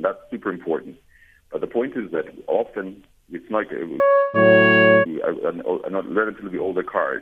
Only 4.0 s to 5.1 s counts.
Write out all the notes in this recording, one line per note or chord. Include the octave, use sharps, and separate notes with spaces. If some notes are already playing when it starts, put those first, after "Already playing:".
Already playing: C#5
A2 F#3 C#5